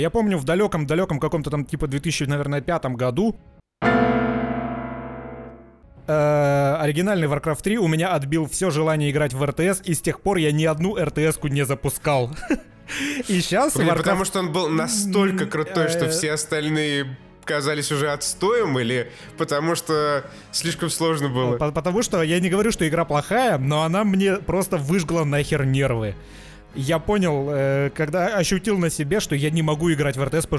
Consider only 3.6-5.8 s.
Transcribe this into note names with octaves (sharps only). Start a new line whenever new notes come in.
C2 A#2 A3 B3 F5 A6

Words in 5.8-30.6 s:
э, оригинальный Warcraft 3 у меня отбил все желание играть в РТС, и с тех пор я ни одну РТС-ку не запускал. И сейчас Блин, потому что он был настолько крутой, что э, все остальные показались уже отстоем или потому что слишком сложно было? По- Потому что я не говорю, что игра плохая, но она мне просто выжгла нахер нервы. Я понял, э, когда ощутил на себе, что я не могу играть в РТС, потому